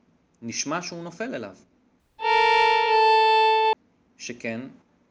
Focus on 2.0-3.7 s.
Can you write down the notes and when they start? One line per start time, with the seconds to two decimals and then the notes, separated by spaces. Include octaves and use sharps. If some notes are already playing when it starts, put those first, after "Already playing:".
2.21 A4 A#4
2.88 A4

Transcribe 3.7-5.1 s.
שכן,